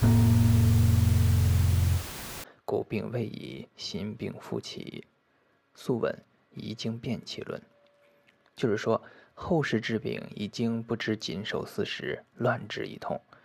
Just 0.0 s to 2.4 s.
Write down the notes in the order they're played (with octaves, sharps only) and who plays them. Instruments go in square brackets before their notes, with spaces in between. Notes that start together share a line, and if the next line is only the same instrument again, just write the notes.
[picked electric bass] F1 A2 A#3